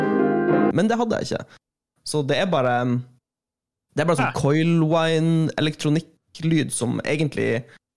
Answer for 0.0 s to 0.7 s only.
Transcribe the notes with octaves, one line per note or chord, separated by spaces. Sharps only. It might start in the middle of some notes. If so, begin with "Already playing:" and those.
Already playing: D#3 G#3 C4 G4
F4
D#3 G#3 C4 F4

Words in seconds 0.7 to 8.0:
Men det hadde jeg ikke. Så det er bare Det er bare sånn Hæ. coilwine elektronikklyd som egentlig